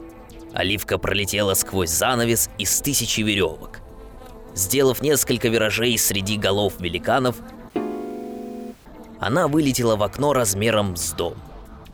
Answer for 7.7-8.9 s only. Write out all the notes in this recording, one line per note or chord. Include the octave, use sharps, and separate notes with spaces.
A3 B3 D4 F4 F#4 G#4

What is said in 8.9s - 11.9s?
она вылетела в окно размером с дом.